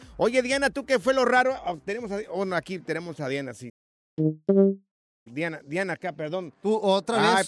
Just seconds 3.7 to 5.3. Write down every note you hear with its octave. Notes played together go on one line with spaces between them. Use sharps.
D#3
G3